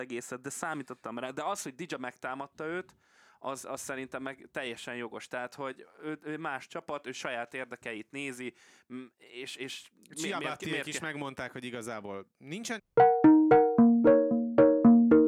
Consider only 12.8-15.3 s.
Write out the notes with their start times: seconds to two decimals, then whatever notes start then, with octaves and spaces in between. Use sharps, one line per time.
12.97 A#4 F#5
13.24 D#4
13.51 A#4 F#5
13.78 A#3
14.04 D#4 A#4 C#5
14.31 A#3
14.58 D#4 A#4 C#5
14.85 A#3
15.11 D#4 A#4